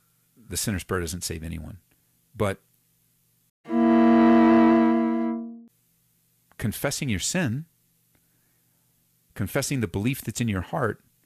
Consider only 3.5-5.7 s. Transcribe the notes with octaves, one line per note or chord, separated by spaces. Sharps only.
A#3 E4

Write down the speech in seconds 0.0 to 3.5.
the sinner's prayer doesn't save anyone, but